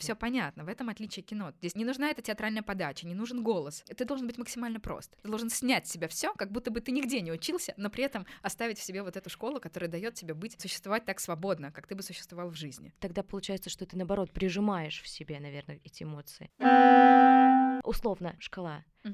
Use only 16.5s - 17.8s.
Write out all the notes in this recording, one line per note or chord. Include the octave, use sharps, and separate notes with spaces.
B3 C4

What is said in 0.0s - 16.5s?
Все понятно. В этом отличие кино. Здесь не нужна эта театральная подача, не нужен голос. Это должен быть максимально прост. Ты должен снять с себя все, как будто бы ты нигде не учился, но при этом оставить в себе вот эту школу, которая дает тебе быть, существовать так свободно, как ты бы существовал в жизни. Тогда получается, что ты наоборот прижимаешь в себе, наверное, эти эмоции.